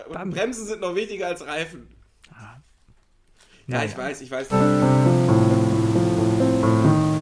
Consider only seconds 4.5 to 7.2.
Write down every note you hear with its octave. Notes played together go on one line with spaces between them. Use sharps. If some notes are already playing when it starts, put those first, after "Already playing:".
Already playing: C3 G3 A4
D4
C3
F3
A2
C4
A2
F3
A2
C4
A2
D#3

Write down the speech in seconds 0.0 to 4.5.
dann- Bremsen sind noch wichtiger als Reifen. Ja, Naja. ich weiß, ich weiß.